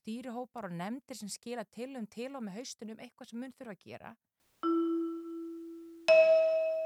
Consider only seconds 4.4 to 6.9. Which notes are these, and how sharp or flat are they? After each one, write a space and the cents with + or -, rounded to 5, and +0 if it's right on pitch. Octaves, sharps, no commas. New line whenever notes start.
E4 +15
E5 -45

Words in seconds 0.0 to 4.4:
stýrihópar og nefndir sem skila til um til og með haustunum eitthvað sem mun þurfa að gera.